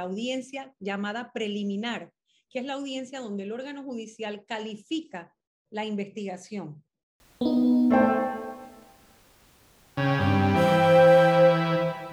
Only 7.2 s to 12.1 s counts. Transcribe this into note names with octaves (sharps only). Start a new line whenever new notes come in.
B3 D#4
A3 C5 G5
C#3 G5
G2 C4
E3 C5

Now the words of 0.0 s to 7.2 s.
audiencia llamada preliminar, que es la audiencia donde el órgano judicial califica la investigación.